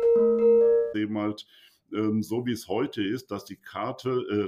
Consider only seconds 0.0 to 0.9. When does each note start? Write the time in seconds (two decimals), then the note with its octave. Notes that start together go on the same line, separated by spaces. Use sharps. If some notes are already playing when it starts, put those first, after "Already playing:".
Already playing: A#4
0.16 A3
0.39 A#4
0.61 D5